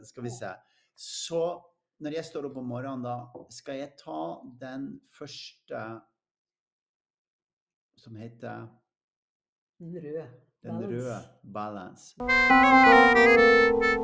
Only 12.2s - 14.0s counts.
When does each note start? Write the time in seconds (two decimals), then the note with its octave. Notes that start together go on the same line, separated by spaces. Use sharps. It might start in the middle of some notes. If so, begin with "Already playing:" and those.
Already playing: B3
12.28 C5
12.50 C4 B4
12.63 C#5
12.72 C4 C5
12.83 A#3 B4
12.93 B3 A#4
13.15 A#3 G4
13.26 G#4
13.36 A3 A4
13.81 A4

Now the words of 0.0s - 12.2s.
Skal vi se. Så når jeg står opp om morgenen, da skal jeg ta den første som heter Den røde. Den Balance. røde balance.